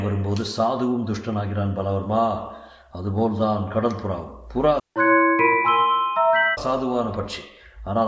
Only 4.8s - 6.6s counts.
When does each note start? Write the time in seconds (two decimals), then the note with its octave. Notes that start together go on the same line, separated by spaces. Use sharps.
4.96 E4 C#5 C6 F#6 G#6 C#7
5.39 F4 A#4 B5 B6 D7 D#7
5.64 G#5 C6 E6 D#7 G7
6.16 E5 A#5 E6
6.33 G6 B6 F#7